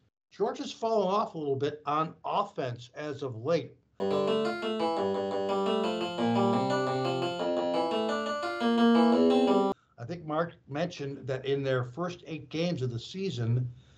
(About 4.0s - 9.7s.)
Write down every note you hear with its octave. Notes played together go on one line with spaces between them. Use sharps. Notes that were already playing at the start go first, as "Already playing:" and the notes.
Already playing: G2
D3
A3
F4
A3
E3
G2
G2
G2
G3
A3
F3
F3
A#2
G3
C3
D4
C3
F3
F3
F2
F2
E3
A3
D4
D4
F4
A#3
A#3
E3
E2
C4
G3